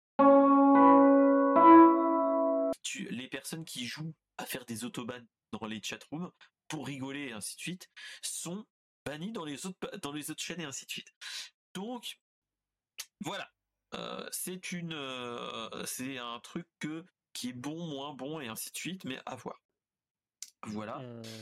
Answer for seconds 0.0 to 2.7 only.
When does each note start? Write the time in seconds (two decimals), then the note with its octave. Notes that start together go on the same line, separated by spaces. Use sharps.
0.19 C#4
0.75 B4
1.56 E4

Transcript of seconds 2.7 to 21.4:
les personnes qui jouent à faire des autobans dans les chatrooms pour rigoler et ainsi de suite sont banni dans les autres dans les autres chaînes et ainsi de suite. Donc voilà, euh, c'est une euh, c'est un truc que qui est bon, moins bon et ainsi de suite, mais à voir. Voilà. Euh,